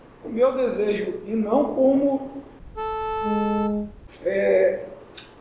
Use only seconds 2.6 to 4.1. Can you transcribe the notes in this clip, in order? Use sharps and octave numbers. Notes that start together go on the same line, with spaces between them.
A4
G#3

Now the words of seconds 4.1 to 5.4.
é,